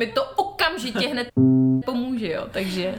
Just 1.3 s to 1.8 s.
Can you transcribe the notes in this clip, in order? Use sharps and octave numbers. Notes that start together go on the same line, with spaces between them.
C3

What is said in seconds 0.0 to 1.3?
mi to okamžitě hned